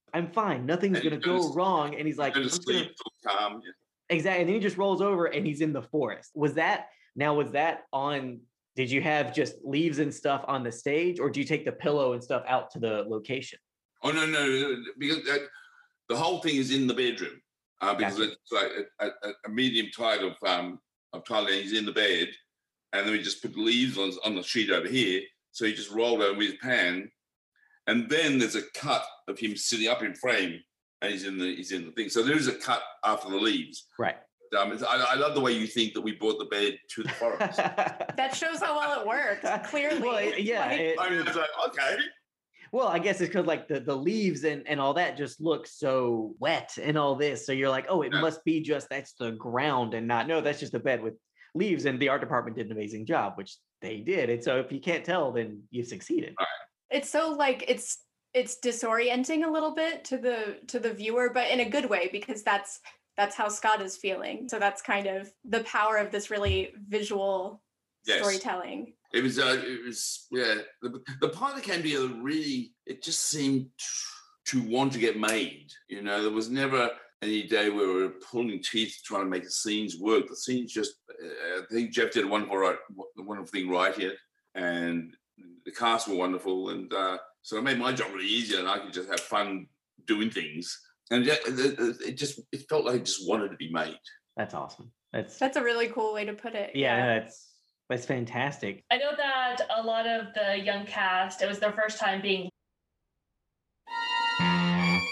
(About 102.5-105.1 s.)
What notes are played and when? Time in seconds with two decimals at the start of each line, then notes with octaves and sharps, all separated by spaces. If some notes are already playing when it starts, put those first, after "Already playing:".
103.91 A#5 B5 F6
104.40 F2
104.78 C#6 D7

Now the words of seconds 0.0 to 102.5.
I'm fine. Nothing's And gonna go goes- wrong. And he's like, Go "I'm to just gonna-" calm. Yeah. exactly. And then he just rolls over and he's in the forest. Was that now? Was that on? Did you have just leaves and stuff on the stage, or do you take the pillow and stuff out to the location? Oh no, no, because that, the whole thing is in the bedroom uh, because Gotcha. it's like a, a, a medium tide of um of Tyler. He's in the bed, and then we just put the leaves on on the sheet over here. So he just rolled over with his pan, and then there's a cut of him sitting up in frame, and he's in the he's in the thing. So there is a cut after the leaves. Right. Um, I, I love the way you think that we brought the bed to the forest. That shows how well it worked. Clearly, Well, yeah. Like, it- I mean, it's like okay. Well, I guess it's because like the, the leaves and, and all that just look so wet and all this. So you're like, oh, it Yeah. must be just that's the ground and not no, that's just a bed with leaves. And the art department did an amazing job, which they did. And so if you can't tell, then you've succeeded. it's so like it's it's disorienting a little bit to the to the viewer, but in a good way because that's that's how Scott is feeling. So that's kind of the power of this really visual Yes. storytelling. It was, uh, it was, yeah. The, the pilot came together really. It just seemed to want to get made. You know, there was never any day where we were pulling teeth trying to make the scenes work. The scenes just. Uh, I think Jeff did a wonderful, right, wonderful thing right here, and the cast were wonderful, and uh, so it made my job really easier, and I could just have fun doing things. And it, it just it felt like it just wanted to be made. That's awesome. That's That's a really cool way to put it. yeah, that's that's fantastic. I know that a lot of the young cast, it was their first time being